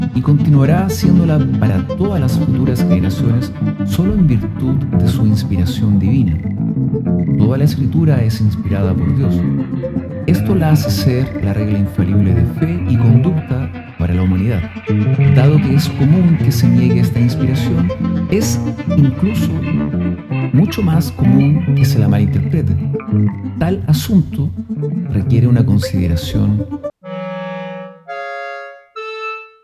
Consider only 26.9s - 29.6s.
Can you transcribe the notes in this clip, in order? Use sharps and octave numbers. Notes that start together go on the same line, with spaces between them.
E3 F#3
G#4 C#5 F5
A4 E6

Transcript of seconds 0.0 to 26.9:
y continuará siéndola para todas las futuras generaciones solo en virtud de su inspiración divina. Toda la escritura es inspirada por Dios. Esto la hace ser la regla infalible de fe y conducta para la humanidad. Dado que es común que se niegue esta inspiración, es incluso mucho más común que se la malinterprete. Tal asunto requiere una consideración